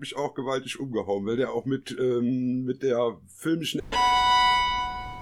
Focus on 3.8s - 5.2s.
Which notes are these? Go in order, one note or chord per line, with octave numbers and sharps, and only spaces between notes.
F#5 B5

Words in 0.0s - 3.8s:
mich auch gewaltig umgehauen, weil der auch mit, ähm, mit der filmischen